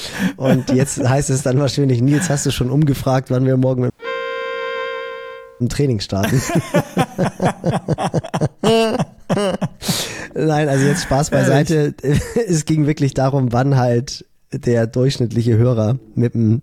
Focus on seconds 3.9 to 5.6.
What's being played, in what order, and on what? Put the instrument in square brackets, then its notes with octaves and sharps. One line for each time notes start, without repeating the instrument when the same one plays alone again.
[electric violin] A#4 C5